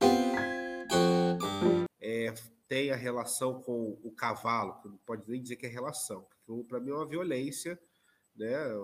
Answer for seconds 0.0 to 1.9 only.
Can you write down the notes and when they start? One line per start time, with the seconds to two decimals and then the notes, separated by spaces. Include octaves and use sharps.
0.01 B3 C4 F4 G4
0.34 G#6 B6
0.90 F2 F#4 G5
1.40 G2 D6
1.61 F3 G3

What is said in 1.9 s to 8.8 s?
é, tem a relação com o cavalo, que não pode nem dizer que é relação, porque para mim é uma violência né,